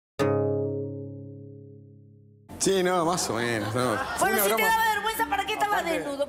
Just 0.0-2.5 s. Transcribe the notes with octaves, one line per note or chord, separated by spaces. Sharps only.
G#2 C#3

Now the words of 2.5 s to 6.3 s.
Sí, no, más o menos. No. Bueno, si te daba vergüenza, ¿para qué estabas desnudo?